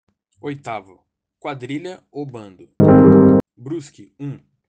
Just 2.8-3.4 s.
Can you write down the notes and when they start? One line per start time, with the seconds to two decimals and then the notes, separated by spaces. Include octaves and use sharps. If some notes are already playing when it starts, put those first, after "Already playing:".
Already playing: G#2 D#3 G3
2.88 C4
3.04 G3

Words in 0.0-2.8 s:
Oitavo. Quadrilha ou bando.